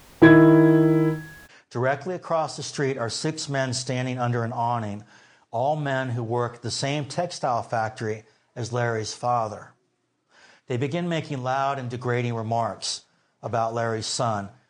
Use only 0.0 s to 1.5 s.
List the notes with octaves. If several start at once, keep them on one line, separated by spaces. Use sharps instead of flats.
D#3 E4 G#6